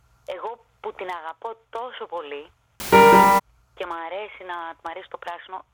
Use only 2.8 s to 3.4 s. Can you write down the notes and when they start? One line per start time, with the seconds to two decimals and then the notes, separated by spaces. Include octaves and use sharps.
2.92 G3 A#4
3.13 G3